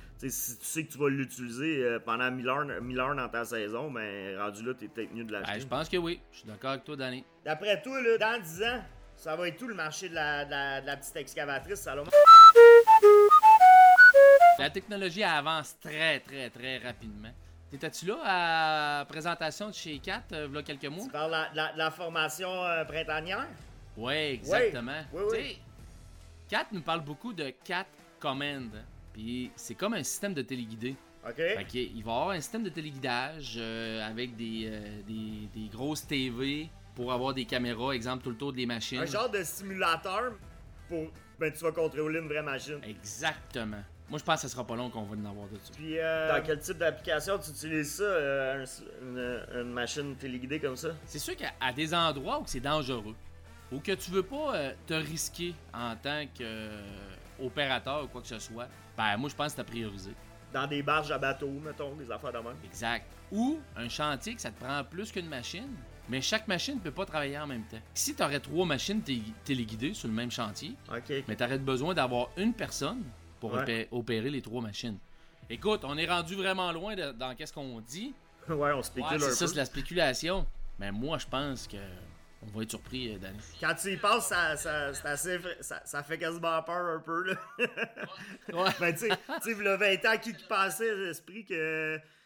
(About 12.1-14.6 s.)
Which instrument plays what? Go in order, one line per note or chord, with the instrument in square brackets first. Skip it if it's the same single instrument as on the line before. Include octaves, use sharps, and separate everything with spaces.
[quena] D5
E6
A#4
A5
G#4
D#6
A5
F#5
F#6
C#5
F5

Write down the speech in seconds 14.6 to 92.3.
La technologie avance très, très, très rapidement. T'étais-tu là à la présentation de chez Cat, euh, il y a quelques mois? Tu parles de la, formation euh, printanière? Ouais, exactement. Oui, oui. Tu Cat nous parle beaucoup de Cat Command. Puis c'est comme un système de téléguidé. OK? Fait il va y avoir un système de téléguidage euh, avec des, euh, des, des grosses TV pour avoir des caméras, exemple, tout le tour des machines. Un genre de simulateur pour... Ben, tu vas contrôler une vraie machine. Exactement. Moi, je pense que ce sera pas long qu'on va en avoir de ça. Puis, euh, dans quel type d'application tu utilises ça, euh, un- une, une machine téléguidée comme ça? C'est sûr qu'à des endroits où c'est dangereux, ou que tu veux pas euh, te risquer en tant qu'opérateur ou quoi que ce soit, ben moi je pense que c'est à prioriser. Dans des barges à bateau, mettons, des affaires de même. Exact. Ou un chantier que ça te prend plus qu'une machine, mais chaque machine ne peut pas travailler en même temps. Si tu aurais trois machines té- téléguidées sur le même chantier, mais tu aurais besoin d'avoir une personne pour Ouais. opérer les trois machines. Écoute, on est rendu vraiment loin de- dans qu'est-ce qu'on dit. ouais, on spécule un ça, peu. c'est la spéculation. Mais moi, je pense que on va être surpris, euh, Danny. Quand tu y passes, ça, ça, assez, ça, ça fait quasiment peur un peu. Là. Ouais. ben, tu sais, le 20 ans qui, passait l'esprit que,